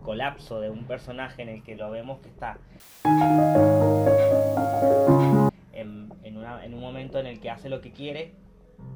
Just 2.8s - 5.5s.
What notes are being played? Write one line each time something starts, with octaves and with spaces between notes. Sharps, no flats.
D#3 G#5
F5
D#3
D#5
G#2 C#5
G#2 A#4
C#4 C#5
C#4 D#5
C#4 F5
F5
C#4
G#4
C#3 F4
G#3